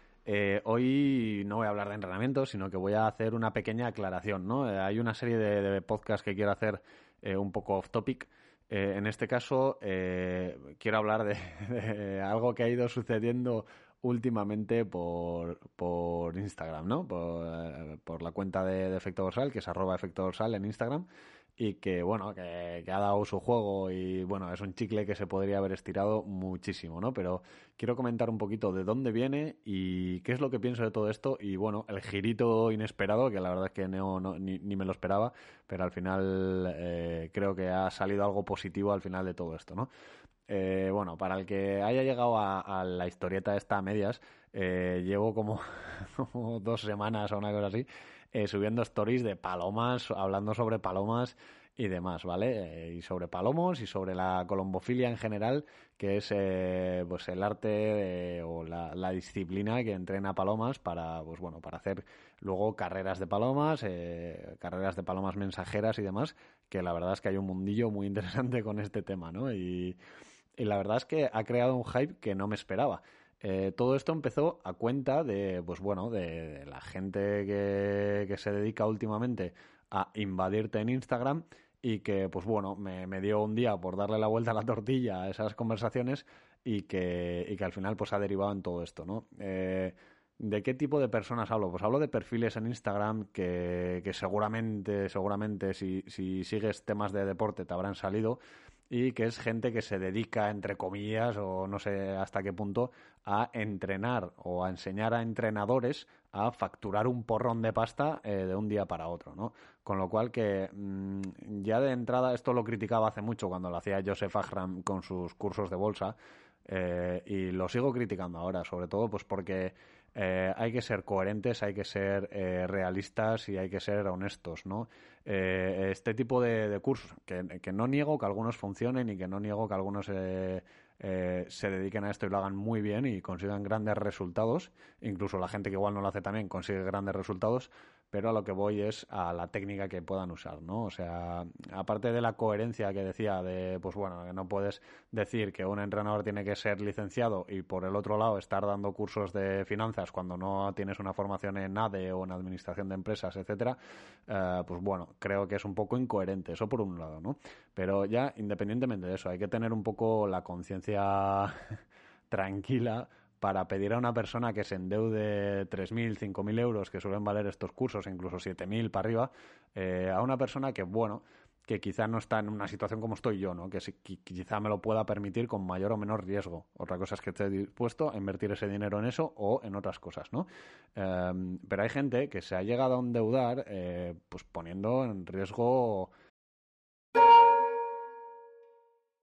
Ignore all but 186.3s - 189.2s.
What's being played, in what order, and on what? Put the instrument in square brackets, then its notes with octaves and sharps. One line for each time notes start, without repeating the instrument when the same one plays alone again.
[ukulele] A#4 C#5 A#5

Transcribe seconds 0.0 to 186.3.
eh, hoy no voy a hablar de entrenamiento, sino que voy a hacer una pequeña aclaración, ¿no? Eh, hay una serie de, podcasts que quiero hacer eh, un poco off topic. En este caso, quiero hablar de, algo que ha ido sucediendo últimamente por, por Instagram, ¿no? Por, por la cuenta de, de Efecto Dorsal, que es arroba Efecto Dorsal en Instagram y que bueno, que, que, ha dado su juego y bueno, es un chicle que se podría haber estirado muchísimo, ¿no? Pero quiero comentar un poquito de dónde viene y qué es lo que pienso de todo esto y bueno, el girito inesperado, que la verdad es que no, no ni, ni, me lo esperaba, pero al final eh, creo que ha salido algo positivo al final de todo esto, ¿no? Eh, bueno, para el que haya llegado a, a la historieta esta a medias, eh, llevo como, como, dos semanas o una cosa así, eh, subiendo stories de palomas, hablando sobre palomas y demás, ¿vale? Eh, y sobre palomos y sobre la colombofilia en general, que es eh, pues el arte de, o la, la, disciplina que entrena palomas para, pues bueno, para hacer luego carreras de palomas, eh, carreras de palomas mensajeras y demás, que la verdad es que hay un mundillo muy interesante con este tema, ¿no? Y, y la verdad es que ha creado un hype que no me esperaba. Eh, todo esto empezó a cuenta de, pues bueno, de, la gente que, que, se dedica últimamente a invadirte en Instagram y que, pues bueno, me, me, dio un día por darle la vuelta a la tortilla a esas conversaciones y que, y que al final pues ha derivado en todo esto, ¿no? Eh, ¿De qué tipo de personas hablo? Pues hablo de perfiles en Instagram que, que seguramente, seguramente si, si sigues temas de deporte te habrán salido y que es gente que se dedica, entre comillas, o no sé hasta qué punto, a entrenar o a enseñar a entrenadores a facturar un porrón de pasta eh, de un día para otro, ¿no? Con lo cual que mmm, ya de entrada esto lo criticaba hace mucho cuando lo hacía Joseph Ahram con sus cursos de bolsa eh, y lo sigo criticando ahora, sobre todo pues porque eh, hay que ser coherentes, hay que ser eh, realistas y hay que ser honestos, ¿no? Eh, este tipo de, cursos, que, que, no niego que algunos funcionen y que no niego que algunos eh, eh, se dediquen a esto y lo hagan muy bien y consigan grandes resultados, incluso la gente que igual no lo hace también consigue grandes resultados, pero a lo que voy es a la técnica que puedan usar, ¿no? O sea, aparte de la coherencia que decía de, pues bueno, que no puedes decir que un entrenador tiene que ser licenciado y por el otro lado estar dando cursos de finanzas cuando no tienes una formación en ADE o en administración de empresas, etcétera, eh, pues bueno, creo que es un poco incoherente, eso por un lado, ¿no? Pero ya, independientemente de eso, hay que tener un poco la conciencia tranquila para pedir a una persona que se endeude 3.000, 5.000 euros, que suelen valer estos cursos, incluso 7.000 para arriba, eh, a una persona que, bueno, que quizá no está en una situación como estoy yo, ¿no? Que, si, quizá me lo pueda permitir con mayor o menor riesgo. Otra cosa es que esté dispuesto a invertir ese dinero en eso o en otras cosas, ¿no? Eh, pero hay gente que se ha llegado a endeudar, eh, pues poniendo en riesgo